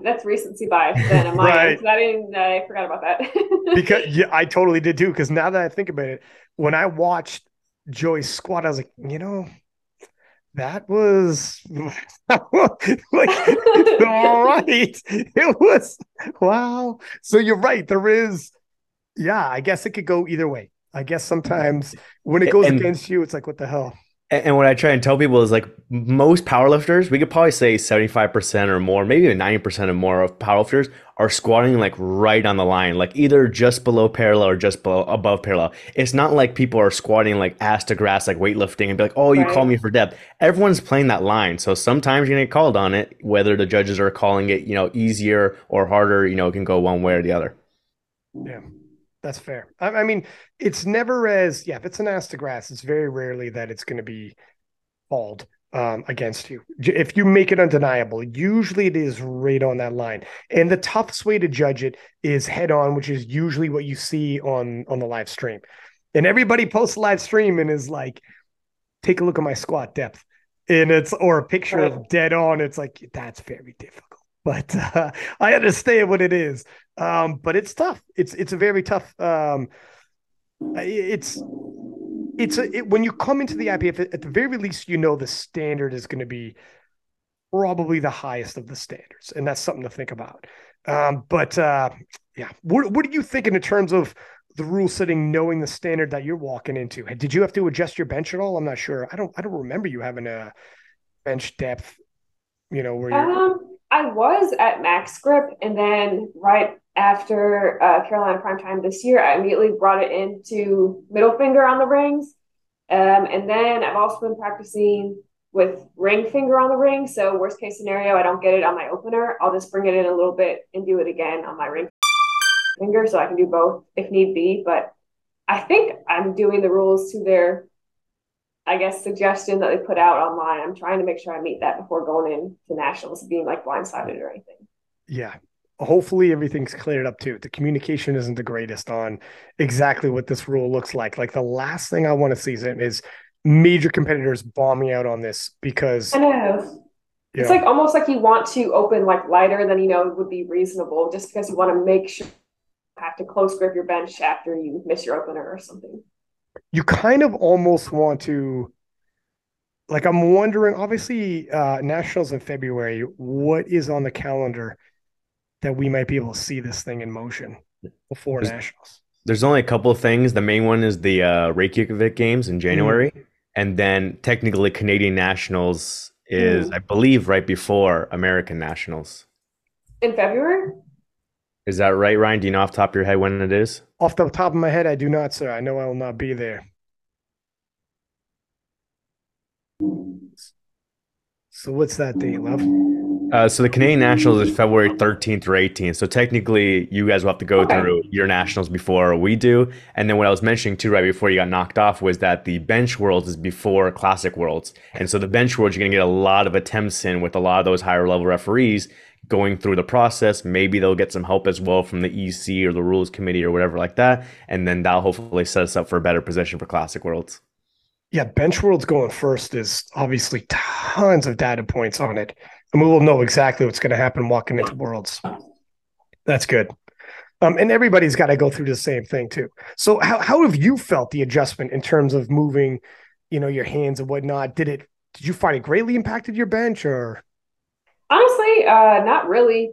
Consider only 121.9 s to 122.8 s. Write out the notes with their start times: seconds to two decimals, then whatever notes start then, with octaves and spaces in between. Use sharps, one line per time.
122.03 D6
122.41 G6